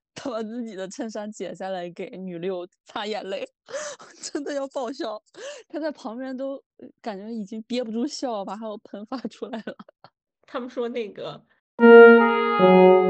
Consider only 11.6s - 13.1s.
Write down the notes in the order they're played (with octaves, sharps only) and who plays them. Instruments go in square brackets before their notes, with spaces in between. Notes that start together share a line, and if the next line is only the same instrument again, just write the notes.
[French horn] A#3 [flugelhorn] A#4
[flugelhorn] G#4
[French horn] F#3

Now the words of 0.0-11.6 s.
他把自己的衬衫解下来给女六擦眼泪，真的要爆笑。他在旁边都呃感觉已经憋不住笑，把还有喷发出来了。他们说那个